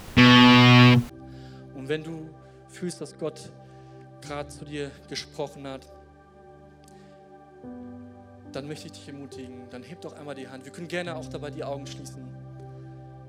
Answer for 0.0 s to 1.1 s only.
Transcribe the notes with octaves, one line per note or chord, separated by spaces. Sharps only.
B2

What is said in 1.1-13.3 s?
Und wenn du fühlst, dass Gott gerade zu dir gesprochen hat, dann möchte ich dich ermutigen, dann heb doch einmal die Hand. Wir können gerne auch dabei die Augen schließen.